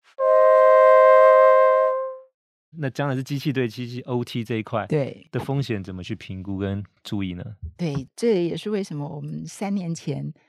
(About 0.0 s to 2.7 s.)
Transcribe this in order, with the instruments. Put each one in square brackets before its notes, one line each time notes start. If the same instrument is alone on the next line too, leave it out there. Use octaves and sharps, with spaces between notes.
[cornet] C5 [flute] D#5